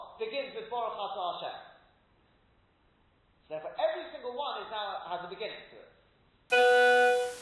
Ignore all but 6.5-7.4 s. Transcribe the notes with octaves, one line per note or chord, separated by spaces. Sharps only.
B4 F#5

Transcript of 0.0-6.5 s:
begins with Baruch Hashem. So therefore, every single one is now has a beginning to it.